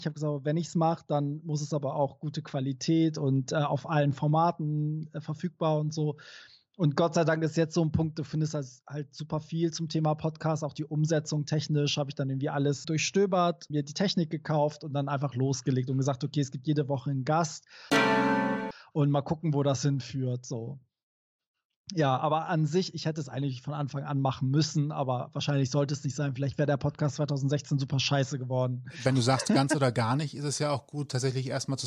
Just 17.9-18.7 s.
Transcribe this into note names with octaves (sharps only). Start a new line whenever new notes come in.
C3 G3 A3 C#4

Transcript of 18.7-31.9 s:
und mal gucken, wo das hinführt. So. Ja, aber an sich, ich hätte es eigentlich von Anfang an machen müssen, aber wahrscheinlich sollte es nicht sein. Vielleicht wäre der Podcast 2016 super scheiße geworden. Wenn du sagst ganz oder gar nicht, ist es ja auch gut, tatsächlich erstmal zu